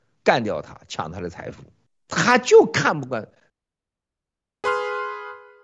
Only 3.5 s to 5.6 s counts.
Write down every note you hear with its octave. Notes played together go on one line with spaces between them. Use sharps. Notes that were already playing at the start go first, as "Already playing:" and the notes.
G#4 B4 C6 F6